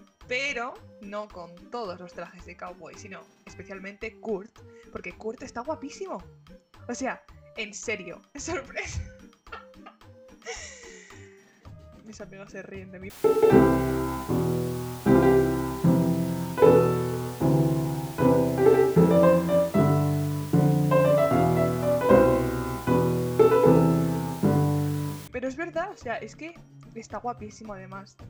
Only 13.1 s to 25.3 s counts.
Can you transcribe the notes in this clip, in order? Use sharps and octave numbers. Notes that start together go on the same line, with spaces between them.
A4
A4
C2 C3 E3 G4
E2 B2
C2 C3 E3 G4
F4
G4
F2 C3 E3
B4
E2 B2 A4
D2 C3 E3
E2 C3 E3 B4
G4
A4
G4
F2 E3 A4
D5
C5
D5
G2 D3 E5
F2 D3
C5
D5
E5
E2 B2 F5
E5
D5
B4
C2 B2 C5
E2 B2 B4
A4
B4
E2 C3 E3 A4
G2 D3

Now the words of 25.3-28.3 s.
Pero es verdad, o sea, es que está guapísimo además.